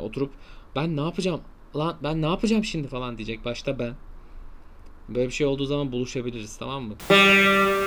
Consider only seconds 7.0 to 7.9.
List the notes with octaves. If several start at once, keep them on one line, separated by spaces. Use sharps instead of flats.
G3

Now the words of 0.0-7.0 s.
Oturup ben ne yapacağım? Lan ben ne yapacağım şimdi falan diyecek. Başta ben. Böyle bir şey olduğu zaman buluşabiliriz tamam mı?